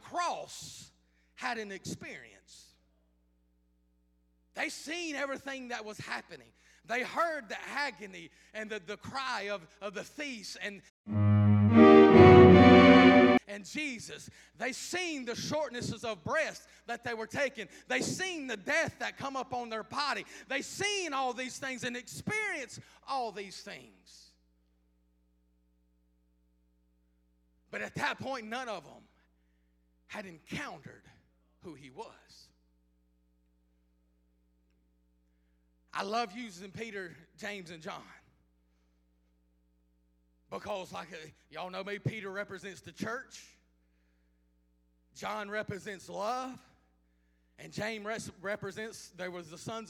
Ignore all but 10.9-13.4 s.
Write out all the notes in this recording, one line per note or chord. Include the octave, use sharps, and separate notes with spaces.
G#2
A#3 D#4 G4
F#2 A2 D3 E3 B3 F#4
B3 C4 F#4 D5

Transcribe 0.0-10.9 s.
cross had an experience. They seen everything that was happening. They heard the agony and the, the cry of, of the thieves and,